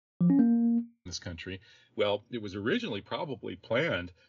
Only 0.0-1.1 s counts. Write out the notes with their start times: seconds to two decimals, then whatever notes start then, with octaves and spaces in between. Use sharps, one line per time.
0.21 F3
0.30 C#4
0.39 A#3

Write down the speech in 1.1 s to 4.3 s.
this country. Well, it was originally probably planned